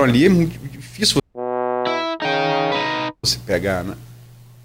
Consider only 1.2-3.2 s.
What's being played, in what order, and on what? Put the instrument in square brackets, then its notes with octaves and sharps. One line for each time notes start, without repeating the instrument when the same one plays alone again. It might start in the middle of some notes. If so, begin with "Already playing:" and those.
[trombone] B2
[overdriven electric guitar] E4
[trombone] C#3 [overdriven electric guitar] D#4 G5
[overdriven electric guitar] D#4 B4